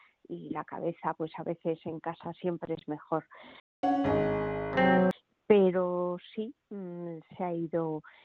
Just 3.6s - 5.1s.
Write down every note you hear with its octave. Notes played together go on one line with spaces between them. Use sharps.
C#4 F#5
G#1 G#4 D#5
C3 F#3 C4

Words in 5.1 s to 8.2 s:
pero sí mm, se ha ido